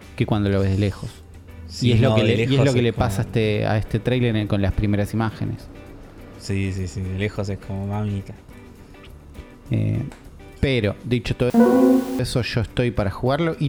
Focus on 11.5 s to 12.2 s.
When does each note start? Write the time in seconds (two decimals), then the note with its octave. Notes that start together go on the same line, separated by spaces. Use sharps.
11.54 A#3
11.60 B4
11.66 F#4
11.71 C4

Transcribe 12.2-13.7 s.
eso, yo estoy para jugarlo. Y